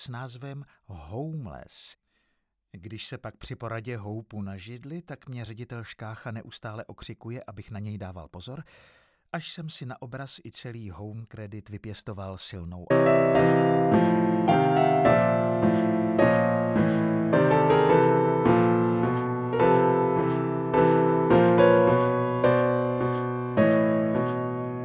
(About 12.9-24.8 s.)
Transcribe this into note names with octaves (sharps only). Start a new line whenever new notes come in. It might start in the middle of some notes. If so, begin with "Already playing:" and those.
Already playing: C3 E3 C#5 D#5
D5 E5
C3 E3 D#5 F5
A2 F3
C3 D#3 F5 G5
E5 F#5
A#2 F3 D5 E5
A2 F3
A#2 F3 C#5 D#5
A2 E3
C3 D#3 C5 D5
G4 A4
G#4 A#4
C3 E3 A4 B4
A#2 F3
B2
A#4
C3 F3 A4 B4
C3 E3
C3 E3 A4 B4
A#2 F3 A#4 C5
B4 C#5
B2
B2 C5 D5
B2
A2 E3 C#5 D#5
B2